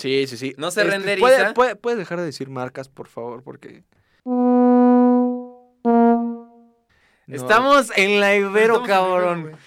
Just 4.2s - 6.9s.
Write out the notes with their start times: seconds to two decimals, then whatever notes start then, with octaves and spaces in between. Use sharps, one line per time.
4.28 B3
5.85 A#3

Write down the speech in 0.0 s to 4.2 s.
Sí, sí, sí. No se Este, renderiza. ¿puede- puede- ¿Puedes dejar de decir marcas, por favor? Porque.